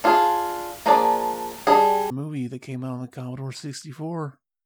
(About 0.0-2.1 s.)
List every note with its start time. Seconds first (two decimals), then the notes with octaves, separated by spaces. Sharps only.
0.04 D4 F4 G#4
0.86 F3 A#3 D4 G#4 D5
1.67 G3 D4 G#4 D#5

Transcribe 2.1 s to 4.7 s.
movie that came out on the Commodore 64.